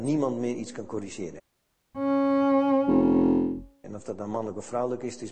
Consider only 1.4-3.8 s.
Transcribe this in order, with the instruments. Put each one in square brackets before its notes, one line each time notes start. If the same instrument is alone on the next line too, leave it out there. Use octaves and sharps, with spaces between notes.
[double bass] C#4
[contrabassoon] F1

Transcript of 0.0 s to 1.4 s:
niemand meer iets kan corrigeren.